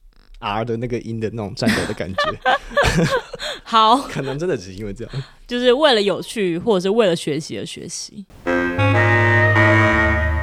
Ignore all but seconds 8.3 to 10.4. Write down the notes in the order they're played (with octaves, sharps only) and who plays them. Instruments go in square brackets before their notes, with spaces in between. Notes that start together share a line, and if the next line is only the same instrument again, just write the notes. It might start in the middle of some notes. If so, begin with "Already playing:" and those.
[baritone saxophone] F2 [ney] C5
[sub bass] G#2 [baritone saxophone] C#4
[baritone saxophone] A#2 [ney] D#5
[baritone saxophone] A2
[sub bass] D#2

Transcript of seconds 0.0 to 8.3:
R 的那个音的那种颤抖的感觉，好， 可能真的只是因为这样。就是为了有趣或者是为了学习而学习。